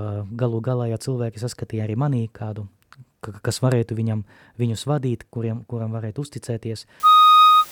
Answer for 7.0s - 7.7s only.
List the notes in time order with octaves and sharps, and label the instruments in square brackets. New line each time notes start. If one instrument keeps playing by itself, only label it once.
[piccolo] D#6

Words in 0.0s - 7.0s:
galu galā, ja cilvēki saskatīja arī manī kādu kas varētu viņam, viņus vadīt, kuriem, kuram varētu uzticēties,